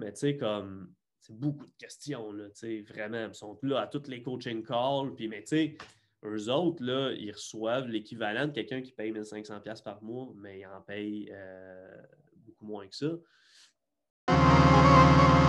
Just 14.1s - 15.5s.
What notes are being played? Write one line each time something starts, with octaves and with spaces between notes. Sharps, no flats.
D#2 C#3 F3 C4 F#4
A#4
G#4
C#5
C5
C#5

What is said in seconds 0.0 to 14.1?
Mais tu sais, comme c'est beaucoup de questions, là, vraiment. Ils sont là à toutes les coaching calls. Puis, mais tu sais, eux autres, là, ils reçoivent l'équivalent de quelqu'un qui paye 1500$ par mois, mais ils en payent euh, beaucoup moins que ça.